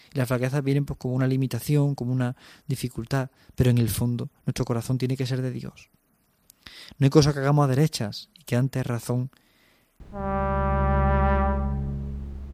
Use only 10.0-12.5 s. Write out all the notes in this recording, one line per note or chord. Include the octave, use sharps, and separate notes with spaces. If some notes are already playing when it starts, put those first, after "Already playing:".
C#2 G3